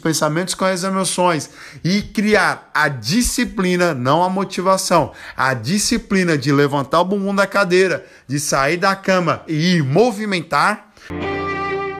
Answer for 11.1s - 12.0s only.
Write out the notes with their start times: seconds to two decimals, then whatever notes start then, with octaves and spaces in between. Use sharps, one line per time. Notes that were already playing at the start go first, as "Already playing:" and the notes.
Already playing: F2 D3 F3
11.22 G4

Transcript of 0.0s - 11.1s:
pensamentos com as emoções e criar a disciplina, não a motivação, a disciplina de levantar o bumbum da cadeira, de sair da cama e ir movimentar,